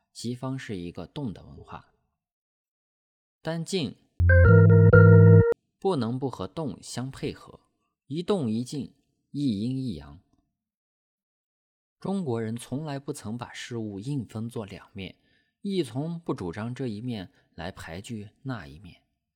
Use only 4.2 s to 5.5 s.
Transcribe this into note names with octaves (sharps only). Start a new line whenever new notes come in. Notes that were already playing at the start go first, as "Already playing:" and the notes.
Already playing: F2
C5
G#2 E3 A#4
A#4
G#2 E3 A#4